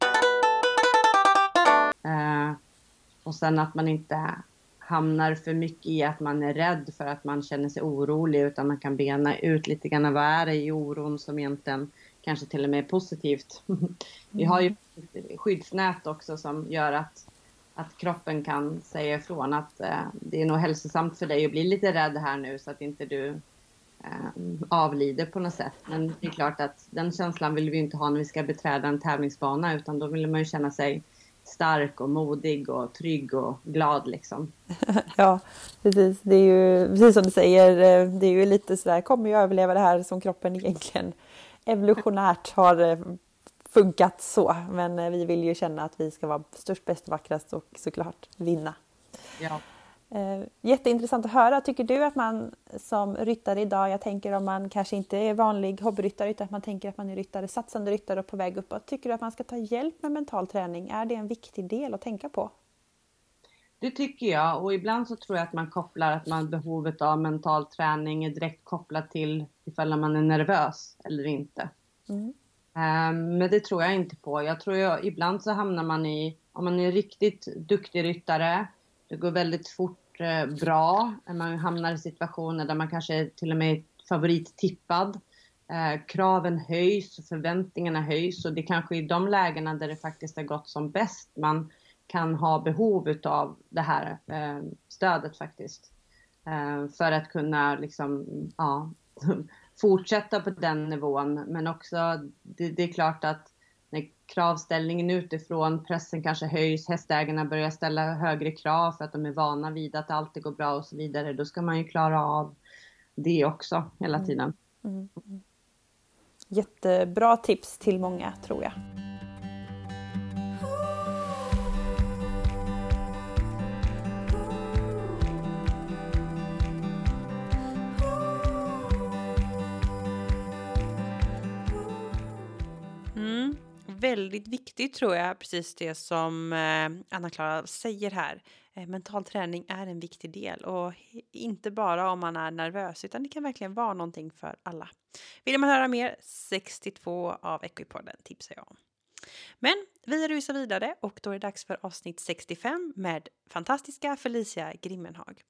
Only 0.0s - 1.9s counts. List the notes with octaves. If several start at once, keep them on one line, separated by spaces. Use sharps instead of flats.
B2 G3 B3 B4
A4
B4
A4
B4
A4
B4
A4
A4
G4
G4
G4
F4
B2 A3 D4